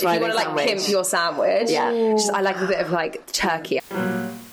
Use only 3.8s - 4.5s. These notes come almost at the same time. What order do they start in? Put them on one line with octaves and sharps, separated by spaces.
G3 F#3 A#2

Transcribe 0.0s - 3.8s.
Fried if you want to like sandwich. pimp your sandwich, Yeah. Just, I like a bit of like turkey.